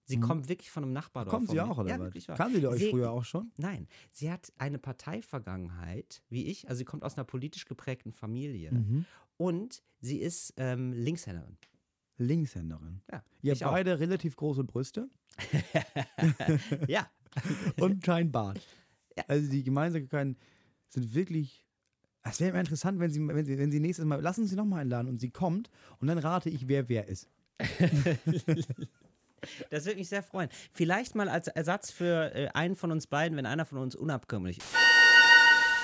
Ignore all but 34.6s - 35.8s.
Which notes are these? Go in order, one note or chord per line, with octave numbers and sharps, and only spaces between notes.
A#5 F#6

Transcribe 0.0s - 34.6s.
Sie kommt wirklich von einem Nachbardorf. Kommt von sie auch, oder ja, was? Wahr. Kanntet ihr euch Sie- früher auch schon? Nein, sie hat eine Parteivergangenheit, wie ich. Also sie kommt aus einer politisch geprägten Familie. Mhm. Und sie ist ähm, Linkshänderin. Linkshänderin. Ja, Ihr habt beide relativ große Brüste Ja, und kein Bart. Also die Gemeinsamkeiten sind wirklich. Es wäre immer interessant, wenn sie, wenn sie, wenn sie nächstes Mal, lassen Sie noch mal einladen und sie kommt und dann rate ich, wer wer ist. Das würde mich sehr freuen. Vielleicht mal als Ersatz für äh, einen von uns beiden, wenn einer von uns unabkömmlich